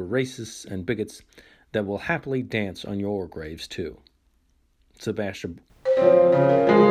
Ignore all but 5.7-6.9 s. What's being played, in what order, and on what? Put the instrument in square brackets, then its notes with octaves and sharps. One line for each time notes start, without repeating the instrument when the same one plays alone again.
[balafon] C5
[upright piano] F3 C4 [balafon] C#5
[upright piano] C#3 [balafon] C#5
[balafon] A#4
[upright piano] F3 G#3 [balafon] A#4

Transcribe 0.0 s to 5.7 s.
racists and bigots that will happily dance on your graves too. Sebastian,